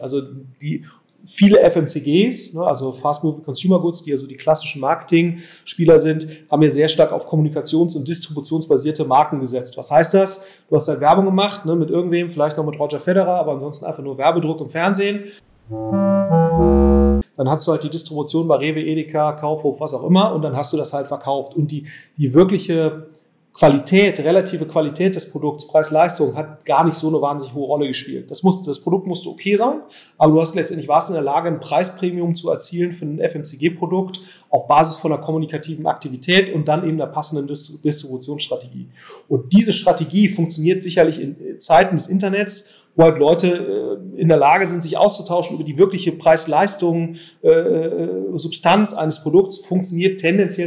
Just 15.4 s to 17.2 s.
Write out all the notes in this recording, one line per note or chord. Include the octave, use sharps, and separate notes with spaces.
A2
G3
E3
C#2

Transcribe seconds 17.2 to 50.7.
Dann hast du halt die Distribution bei Rewe, Edeka, Kaufhof, was auch immer und dann hast du das halt verkauft. Und die, die wirkliche Qualität, relative Qualität des Produkts, Preis-Leistung hat gar nicht so eine wahnsinnig hohe Rolle gespielt. Das, musste, das Produkt musste okay sein, aber du hast letztendlich warst in der Lage, ein Preispremium zu erzielen für ein FMCG-Produkt auf Basis von einer kommunikativen Aktivität und dann eben einer passenden Distributionsstrategie. Und diese Strategie funktioniert sicherlich in Zeiten des Internets wo halt Leute äh, in der Lage sind, sich auszutauschen über die wirkliche Preis-Leistung, äh, äh, Substanz eines Produkts, funktioniert tendenziell